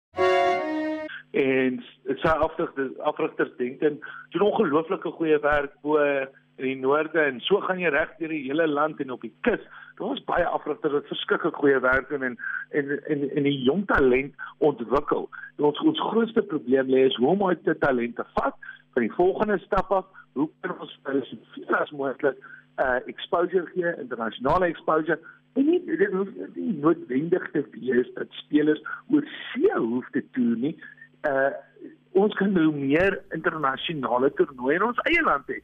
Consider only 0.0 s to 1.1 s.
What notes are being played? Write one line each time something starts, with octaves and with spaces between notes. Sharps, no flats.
E4 F#4 C#5 F5
D#4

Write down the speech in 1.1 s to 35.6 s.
en sy afrigters dink en doen ongelooflike goeie werk bo in die noorde en so gaan jy reg deur die hele land en op die kus. Daar's baie afrigters wat verskriklik goeie werk doen en en en en die jong talent ontwikkel. Ons ons grootste probleem lê is hoe om uit talente vat vir die volgende stap af. Hoe kan ons hulle soveel as moontlik uh exposure gee, internasionale exposure En nie dit hoef nie noodwendig te wees dat spelers oor see hoef te toer nie. Uh ons kan nou meer internasionale toernooie in ons eie land hê.